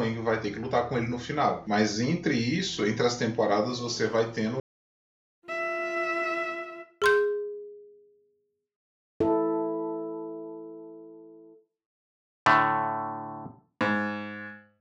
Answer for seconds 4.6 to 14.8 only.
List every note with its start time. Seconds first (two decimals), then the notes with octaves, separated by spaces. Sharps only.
5.48 F4 E5
7.02 G#4 C6 G6
9.20 E4 A4
12.46 A2 D3 A3
13.81 G#2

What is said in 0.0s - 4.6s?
Aang vai ter que lutar com ele no final. Mas entre isso, entre as temporadas, você vai tendo